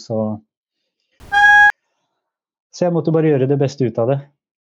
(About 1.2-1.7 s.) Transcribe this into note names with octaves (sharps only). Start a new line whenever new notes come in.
G#5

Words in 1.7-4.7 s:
så jeg måtte bare gjøre det beste ut av det.